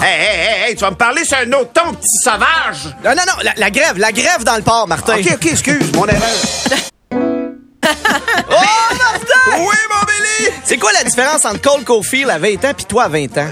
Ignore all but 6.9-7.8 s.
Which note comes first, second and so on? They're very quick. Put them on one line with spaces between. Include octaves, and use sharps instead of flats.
B3 C#4 E4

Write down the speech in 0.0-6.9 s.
Hey, hey, hey, hey, tu vas me parler sur un autre ton, petit sauvage! Non, non, non, la, la grève, la grève dans le port, Martin. OK, OK, excuse, mon erreur.